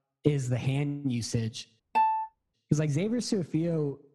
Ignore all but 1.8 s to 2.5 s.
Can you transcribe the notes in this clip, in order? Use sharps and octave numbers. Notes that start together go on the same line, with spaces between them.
A5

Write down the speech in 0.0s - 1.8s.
is the hand usage.